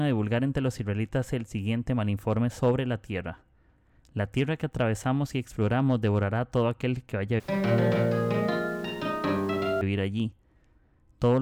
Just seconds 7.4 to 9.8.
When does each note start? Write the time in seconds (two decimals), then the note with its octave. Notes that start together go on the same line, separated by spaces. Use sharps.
7.48 G3
7.64 A#2
7.78 F3
7.92 A#2
8.11 G#4
8.30 G#3
8.48 F4
8.84 A#5
9.01 D#4
9.24 G2
9.49 E5
9.62 F5